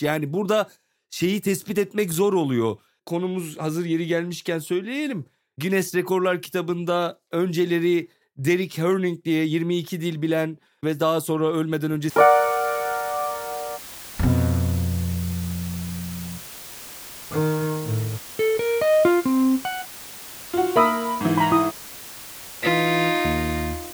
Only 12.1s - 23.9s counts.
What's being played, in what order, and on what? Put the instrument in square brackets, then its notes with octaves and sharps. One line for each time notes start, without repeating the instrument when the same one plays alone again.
[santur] A#4 D5 F#5
[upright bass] F2 B2
[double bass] D#3
A2
[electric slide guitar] A4
A#4
D#5
F4
C4
F#5
[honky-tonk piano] F4 F#4
[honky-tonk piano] A#3 B5 [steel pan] A#4 E5 D#6
[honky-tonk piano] G#2 E3
[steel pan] A#5 B5
E4 D#6
[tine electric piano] E3 B6 [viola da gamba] D#4 F4
[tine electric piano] D#2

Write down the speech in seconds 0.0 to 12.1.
Yani burada şeyi tespit etmek zor oluyor. Konumuz hazır yeri gelmişken söyleyelim. Guinness Rekorlar kitabında önceleri Derek Herning diye 22 dil bilen ve daha sonra ölmeden önce